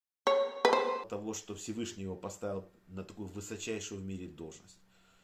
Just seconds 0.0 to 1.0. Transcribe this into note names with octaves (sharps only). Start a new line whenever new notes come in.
C#5
B4
C5